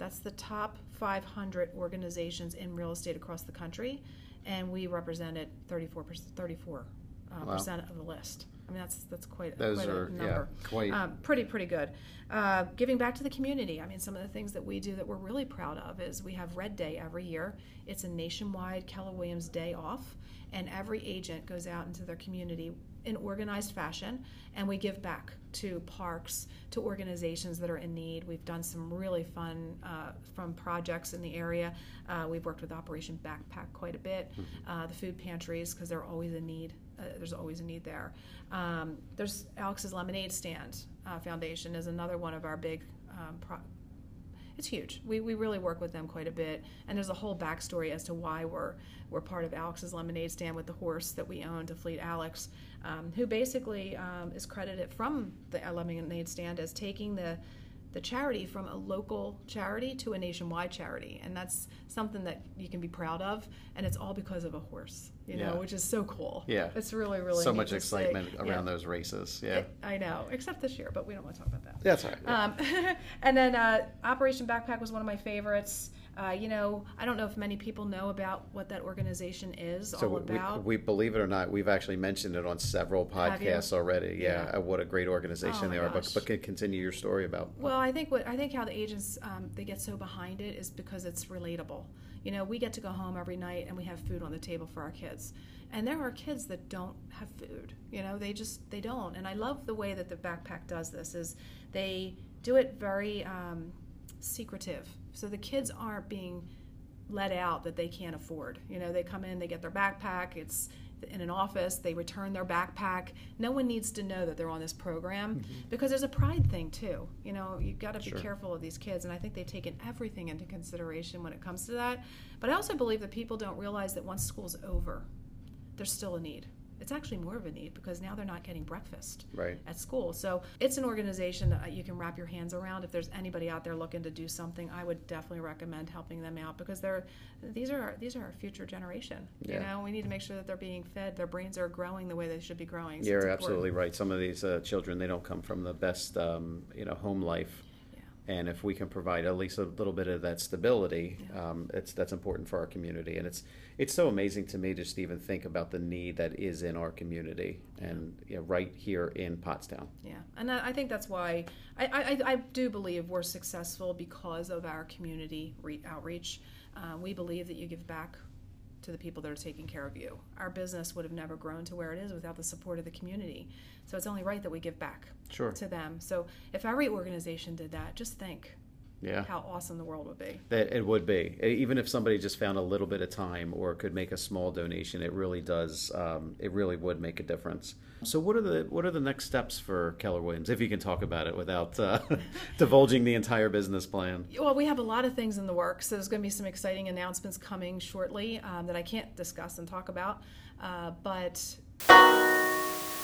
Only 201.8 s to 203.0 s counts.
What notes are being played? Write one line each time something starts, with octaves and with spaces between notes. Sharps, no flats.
D#3 F#3 B3 F#4